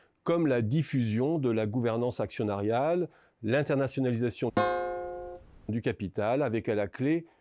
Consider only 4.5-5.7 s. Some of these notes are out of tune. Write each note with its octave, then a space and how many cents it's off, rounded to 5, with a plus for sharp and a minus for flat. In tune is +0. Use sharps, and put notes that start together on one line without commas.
F4 +45 G#4 +0 C5 +0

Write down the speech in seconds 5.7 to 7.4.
du capital, avec à la clé